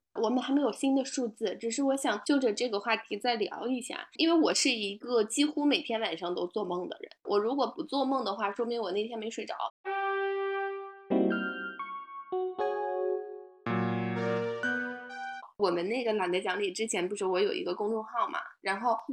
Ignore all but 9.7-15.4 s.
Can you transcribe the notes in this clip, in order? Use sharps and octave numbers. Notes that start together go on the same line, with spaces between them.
G4
G3 A#3 C4 D#4 E4 F#4
F6 G6
C#6
F#4
F#4 G#4 C#5 G#5
A#2 F#3
A#4 D5
B3 F#6 G6
G5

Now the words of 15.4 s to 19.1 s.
我们那个懒得讲理之前不是我有一个公众号嘛，然后